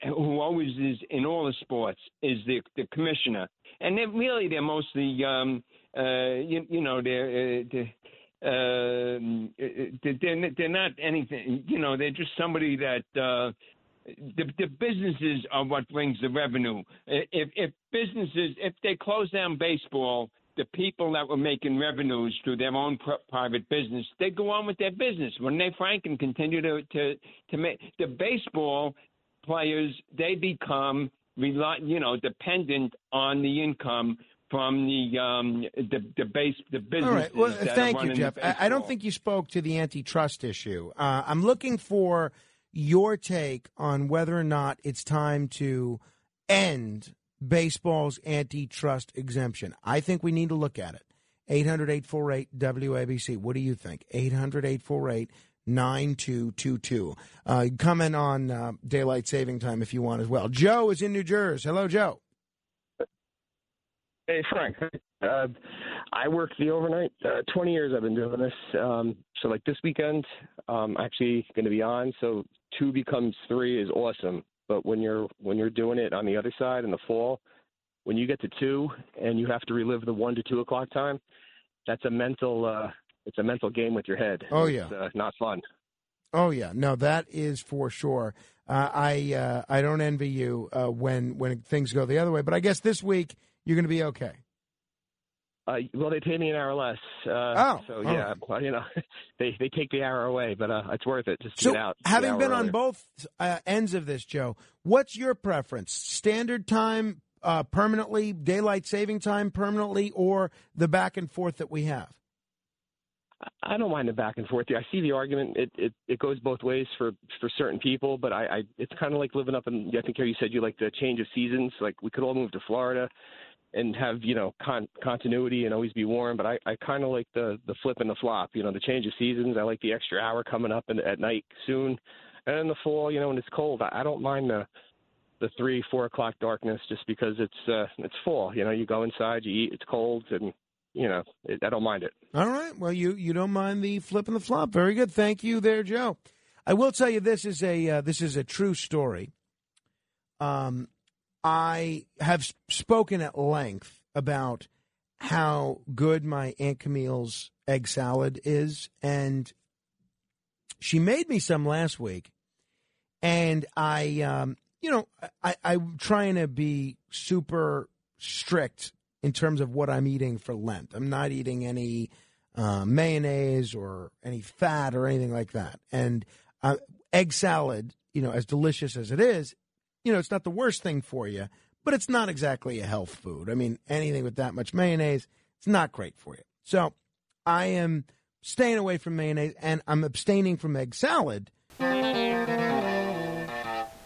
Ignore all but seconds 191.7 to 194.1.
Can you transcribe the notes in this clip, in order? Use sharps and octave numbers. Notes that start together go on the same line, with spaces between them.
F3 C4
G3
A3
G3 A#3
F3
E3 A#3
E3
C3
A#2 G3
E3
A#2
A2